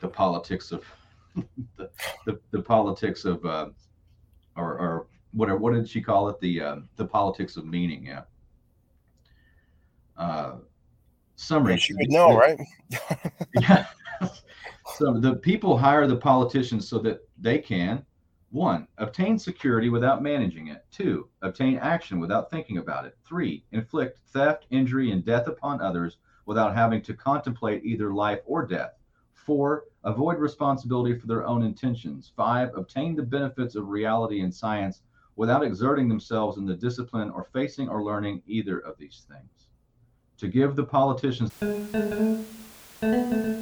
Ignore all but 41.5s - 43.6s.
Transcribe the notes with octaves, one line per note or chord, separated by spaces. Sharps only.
G#3
A3
G#3
G#3
A3
A3
B3
A3
A3